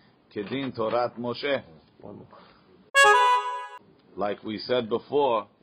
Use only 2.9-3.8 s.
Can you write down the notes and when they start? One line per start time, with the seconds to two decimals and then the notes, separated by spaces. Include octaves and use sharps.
2.96 C#5
3.05 G#4
3.14 B4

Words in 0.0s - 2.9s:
כדין תורת משה. One more.